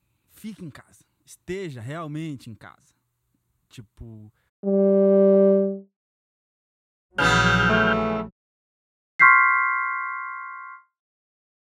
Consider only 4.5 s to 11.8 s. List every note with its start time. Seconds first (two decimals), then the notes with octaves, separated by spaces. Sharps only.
4.65 G3
7.18 A#1 C#3 E3 F#3 B3 F6 G6
7.70 A3
9.19 C6 C#6 F6 G6 B6 C7